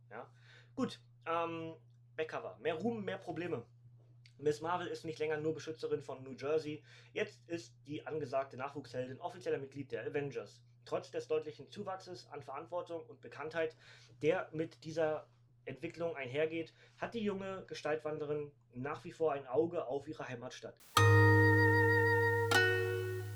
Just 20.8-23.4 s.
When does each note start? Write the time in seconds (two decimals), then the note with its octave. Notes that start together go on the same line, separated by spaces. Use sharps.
20.97 G#2 A#4 A#5 D#6
22.51 F4 F#4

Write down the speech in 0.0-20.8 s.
Ja? Gut, ähm, Backcover. Mehr Ruhm, mehr Probleme. Miss Marvel ist nicht länger nur Beschützerin von New Jersey. Jetzt ist die angesagte Nachwuchsheldin offizieller Mitglied der Avengers. Trotz des deutlichen Zuwachses an Verantwortung und Bekanntheit, der mit dieser Entwicklung einhergeht, hat die junge Gestaltwanderin nach wie vor ein Auge auf ihre Heimatstadt.